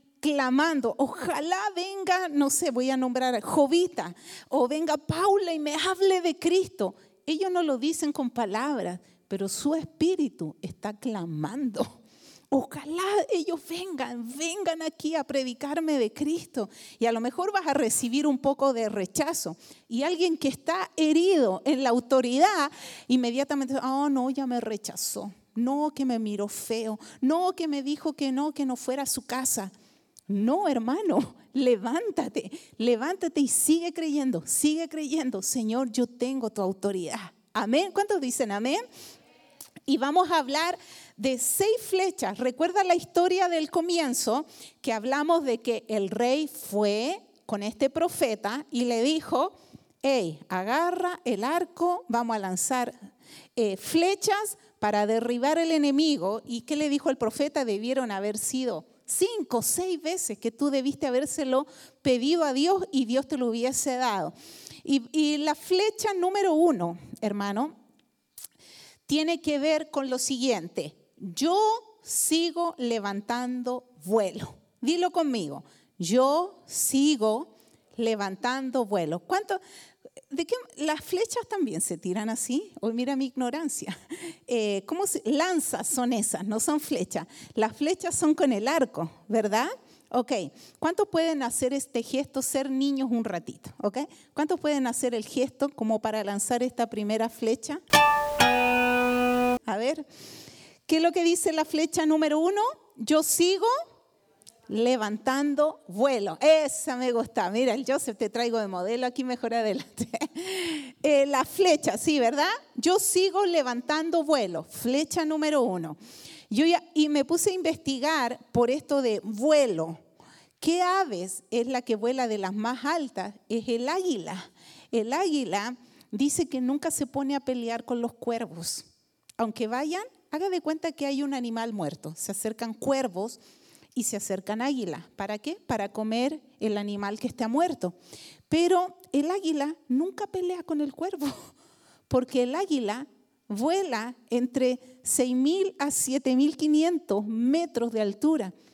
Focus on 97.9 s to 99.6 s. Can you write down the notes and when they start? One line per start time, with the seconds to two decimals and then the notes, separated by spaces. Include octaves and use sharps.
97.93 D5 A5
98.40 B3 A#4 G#5